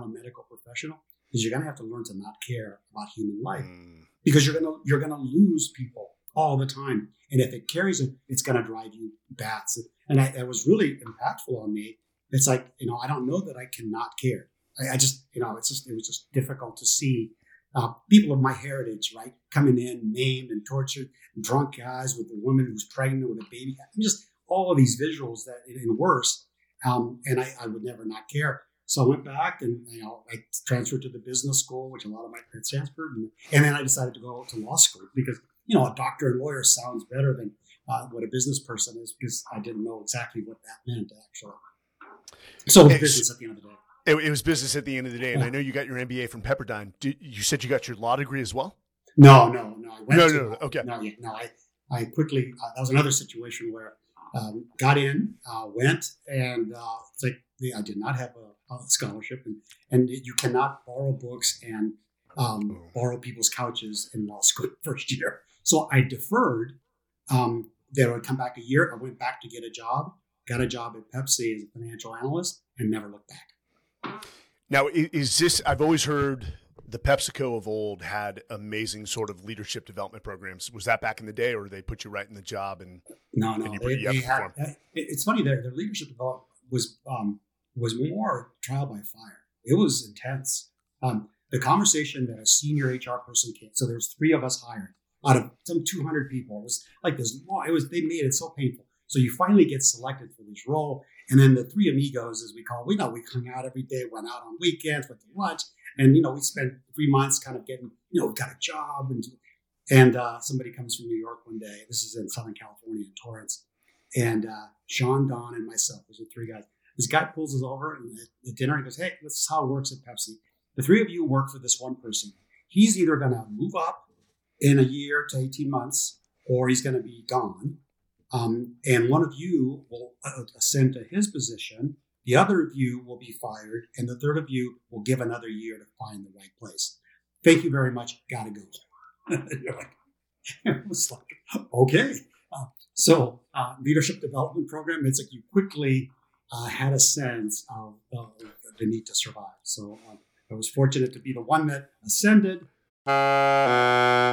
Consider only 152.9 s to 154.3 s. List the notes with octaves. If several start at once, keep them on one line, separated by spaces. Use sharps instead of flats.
C#3
B2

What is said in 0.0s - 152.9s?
a medical professional is you're going to have to learn to not care about human life mm. because you're going to you're going to lose people all the time. And if it carries it, it's going to drive you bats. And I, it was really impactful on me. It's like, you know, I don't know that I cannot care. I, I just, you know, it's just, it was just difficult to see uh, people of my heritage, right, coming in maimed and tortured, drunk guys with a woman who's pregnant with a baby. I mean, just all of these visuals that and worse. Um, and I, I, would never not care. So I went back and you know I transferred to the business school, which a lot of my friends transferred, and, and then I decided to go to law school because you know a doctor and lawyer sounds better than uh, what a business person is because I didn't know exactly what that meant actually. So business at the end of the day. It, it was business at the end of the day, and Yeah. I know you got your MBA from Pepperdine. Did, you said you got your law degree as well. No, no, no. I went No, to, no, no, okay. No, yeah, no. I, I quickly. Uh, that was another situation where um, got in, uh, went, and uh, it's like I did not have a, a scholarship, and and you cannot borrow books and um, Oh. borrow people's couches in law school first year. So I deferred. Um, then I would come back a year. I went back to get a job. Got a job at Pepsi as a financial analyst, and never looked back. Now, is this? I've always heard the PepsiCo of old had amazing sort of leadership development programs. Was that back in the day, or they put you right in the job? And No, no. And you- they, you they had, uh, it's funny. Their, their leadership development was um, was more trial by fire. It was intense. Um, the conversation that a senior HR person came. So there's three of us hired out of some 200 people. It was like this long. It was they made it so painful. So you finally get selected for this role, and then the three amigos, as we call, we know we hung out every day, went out on weekends, went to lunch, and you know we spent three months kind of getting, you know, got a job, and and uh, somebody comes from New York one day. This is in Southern California in Torrance, and uh, Sean, Don, and myself, those are three guys. This guy pulls us over and at, at dinner and goes, "Hey, this is how it works at Pepsi. The three of you work for this one person. He's either going to move up in a year to eighteen months, or he's going to be gone. Um, and one of you will uh, ascend to his position. The other of you will be fired, and the third of you will give another year to find the right place. Thank you very much. Gotta go." You're like, it was like, okay. Uh, so, uh, leadership development program, it's like you quickly uh, had a sense of uh, the need to survive. So, um, I was fortunate to be the one that ascended.